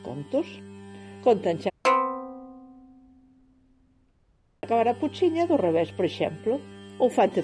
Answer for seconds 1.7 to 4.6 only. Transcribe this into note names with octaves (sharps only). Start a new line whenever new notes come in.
B3 C4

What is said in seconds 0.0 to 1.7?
contos. Contanche